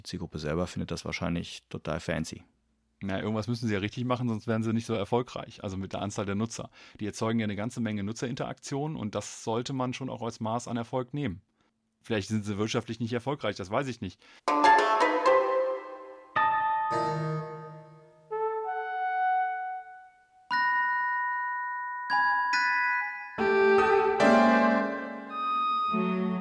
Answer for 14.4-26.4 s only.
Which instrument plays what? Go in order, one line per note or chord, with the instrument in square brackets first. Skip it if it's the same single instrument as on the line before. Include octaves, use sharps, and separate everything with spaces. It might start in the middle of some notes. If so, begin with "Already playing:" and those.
[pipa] D3
G#4 F5 G#5 A5
A3
D#4 B4
G4 C5
[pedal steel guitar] D#5 A5
[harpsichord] A#2 D#3 E4
D#3
[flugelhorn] A4
F#5
[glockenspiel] B5 F#6 A#6
G#5 B5 G#6
F#6 A6 B6 D#7
[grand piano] A3 [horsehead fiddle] G4
[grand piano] A4 [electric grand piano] D#6 E6
[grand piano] G#3 A#3 C#4 [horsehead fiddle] C5 [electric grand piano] D5 E5 G5
[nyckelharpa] D#6
[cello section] F#3 A3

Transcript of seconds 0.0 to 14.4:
Die Zielgruppe selber findet das wahrscheinlich total fancy. Na, irgendwas müssen sie ja richtig machen, sonst wären sie nicht so erfolgreich. Also mit der Anzahl der Nutzer. Die erzeugen ja eine ganze Menge Nutzerinteraktion und das sollte man schon auch als Maß an Erfolg nehmen. Vielleicht sind sie wirtschaftlich nicht erfolgreich, das weiß ich nicht.